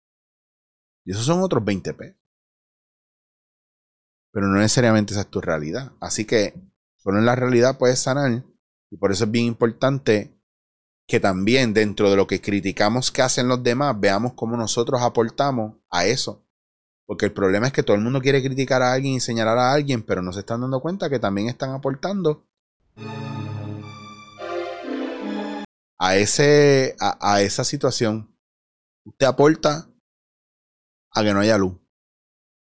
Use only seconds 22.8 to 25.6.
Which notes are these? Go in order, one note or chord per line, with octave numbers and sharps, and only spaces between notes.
A2 C#3 A5 D#6
G#2
D6
F4 G4 C5 D5 D#5 F5
C4 D4 E4 A4 B4
G#3 D4 G#5 A6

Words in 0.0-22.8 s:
Y esos son otros 20 p. Pero no necesariamente esa es tu realidad. Así que solo en la realidad puedes sanar. Y por eso es bien importante que también dentro de lo que criticamos que hacen los demás, veamos cómo nosotros aportamos a eso. Porque el problema es que todo el mundo quiere criticar a alguien y señalar a alguien, pero no se están dando cuenta que también están aportando